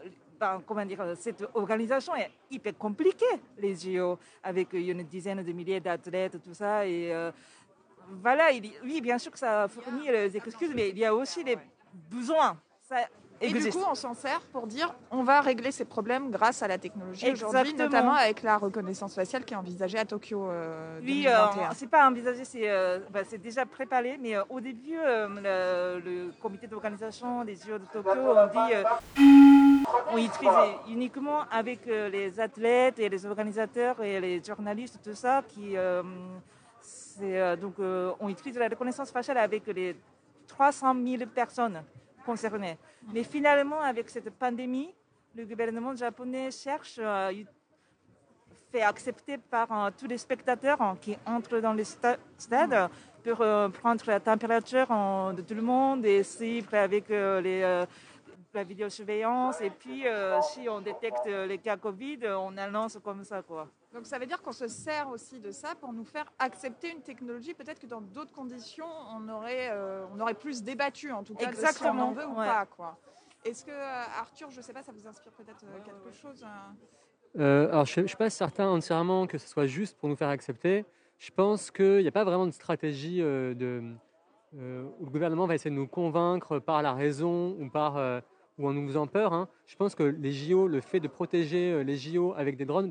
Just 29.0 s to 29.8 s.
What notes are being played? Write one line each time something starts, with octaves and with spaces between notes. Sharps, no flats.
C#4